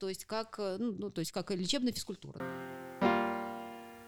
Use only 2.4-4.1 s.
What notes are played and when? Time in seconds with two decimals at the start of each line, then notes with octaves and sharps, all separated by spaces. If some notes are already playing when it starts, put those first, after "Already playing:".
Already playing: C3 F3 C4
3.01 G3 A#3 F4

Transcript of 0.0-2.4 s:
то есть как, ну, ну то есть как лечебная физкультура,